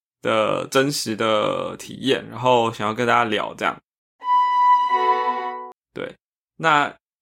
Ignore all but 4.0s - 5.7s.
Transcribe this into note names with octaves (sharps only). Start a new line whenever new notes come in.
B5
B3 F#4 A4